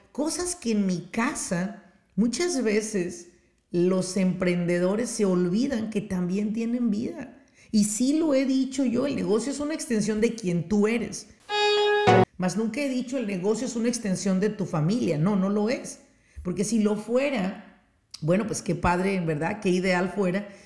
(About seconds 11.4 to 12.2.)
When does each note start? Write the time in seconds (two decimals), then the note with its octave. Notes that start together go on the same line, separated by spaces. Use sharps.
11.50 G#4
12.07 A#2 F#3 B3 F#4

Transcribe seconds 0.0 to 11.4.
cosas que en mi casa muchas veces los emprendedores se olvidan que también tienen vida. Y sí lo he dicho yo, el negocio es una extensión de quien tú eres,